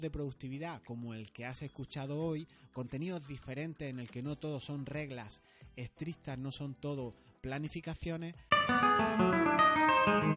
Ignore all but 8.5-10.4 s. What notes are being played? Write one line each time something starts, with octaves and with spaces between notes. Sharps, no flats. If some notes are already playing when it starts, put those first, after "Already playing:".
D5
B3
G#4
A3
F#3
E4
D4
D#5
D#4
C5
G#3
D#3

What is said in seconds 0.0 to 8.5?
de productividad como el que has escuchado hoy, contenidos diferentes en el que no todos son reglas estrictas, no son todo planificaciones,